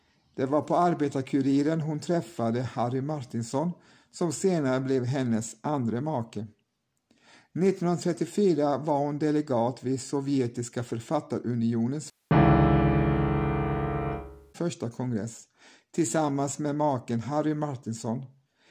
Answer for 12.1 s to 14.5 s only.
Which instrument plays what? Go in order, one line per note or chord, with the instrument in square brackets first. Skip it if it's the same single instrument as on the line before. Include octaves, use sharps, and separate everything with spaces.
[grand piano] G#1 C#2 D3 E3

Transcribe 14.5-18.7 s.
första kongress tillsammans med maken Harry Martinsson.